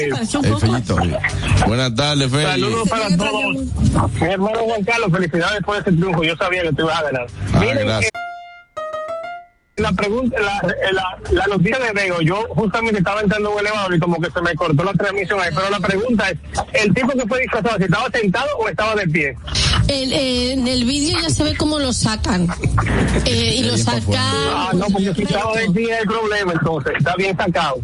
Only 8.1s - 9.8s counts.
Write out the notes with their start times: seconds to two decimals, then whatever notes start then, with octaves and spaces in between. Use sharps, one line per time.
8.15 F5
8.77 D#5
8.93 D#5
9.08 E5
9.23 F5